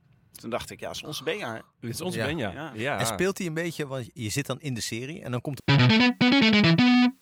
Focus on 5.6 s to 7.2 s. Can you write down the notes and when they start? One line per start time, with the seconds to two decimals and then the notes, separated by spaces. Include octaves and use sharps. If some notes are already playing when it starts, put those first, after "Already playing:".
5.69 C#3
5.79 B2
5.90 A3
6.00 B3
6.22 B3
6.32 C#4
6.42 A3
6.53 G#3
6.64 E3
6.79 B3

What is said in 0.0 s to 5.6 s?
Toen dacht ik, ja, is onze Benja. Dit is onze Ja. Benja. Ja. Ja. En speelt hij een beetje, want je zit dan in de serie en dan komt